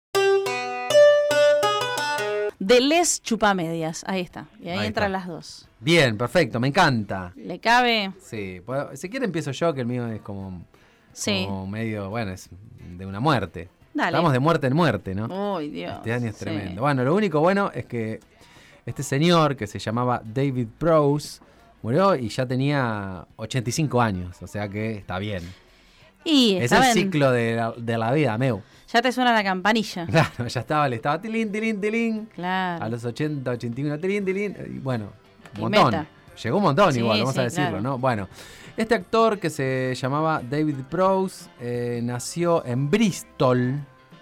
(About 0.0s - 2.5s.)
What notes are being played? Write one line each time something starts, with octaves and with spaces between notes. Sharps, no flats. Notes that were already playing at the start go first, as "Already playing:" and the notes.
G4
B3
D5
D4
G#4
B4
D4
G#3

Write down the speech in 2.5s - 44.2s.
De les chupamedias. Ahí está. Y ahí, Ahí entran está. las dos. Bien, perfecto, me encanta. Le cabe. Sí, puedo- si quiere empiezo yo, que el mío es como, Sí. como medio, bueno, es de una muerte. Dale. Estamos de muerte en muerte, ¿no? Uy, Dios. este año es sí. tremendo. Bueno, lo único bueno es que este señor que se llamaba David Prose murió y ya tenía 85 años, o sea que está bien. Y Es el ciclo de la, de la vida, meu. Ya te suena la campanilla. Claro, ya estaba, le estaba tilín, tilín, tilín. Claro. A los 80, 81, tilín, tilín. Y bueno, un montón. meta. Llegó un montón Sí, igual, vamos sí, a decirlo, claro. ¿no? Bueno, este actor que se llamaba David Prose eh, nació en Bristol,